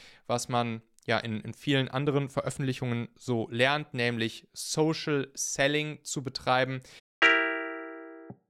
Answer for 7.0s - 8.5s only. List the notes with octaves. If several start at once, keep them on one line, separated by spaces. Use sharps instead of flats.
E4 G4 A#4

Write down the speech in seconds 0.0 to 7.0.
was man ja in, in vielen anderen Veröffentlichungen so lernt, nämlich Social Selling zu betreiben,